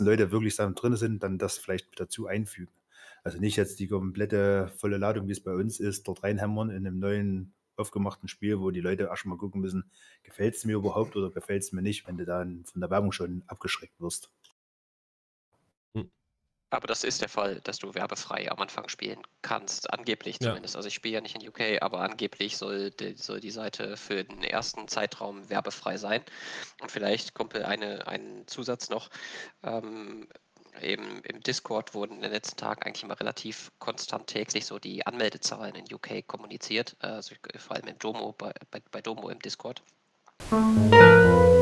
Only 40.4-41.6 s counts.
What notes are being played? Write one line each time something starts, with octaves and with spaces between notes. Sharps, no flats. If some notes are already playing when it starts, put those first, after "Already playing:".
A3
G#2
A#4
F3 B4
F2